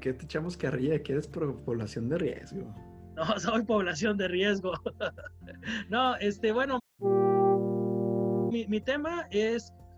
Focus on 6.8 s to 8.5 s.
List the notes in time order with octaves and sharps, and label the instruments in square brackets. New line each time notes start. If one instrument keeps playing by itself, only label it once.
[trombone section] A#2 G3 G4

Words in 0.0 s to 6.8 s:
qué te echamos carrilla que eres población de riesgo. No, soy población de riesgo. no, este, bueno,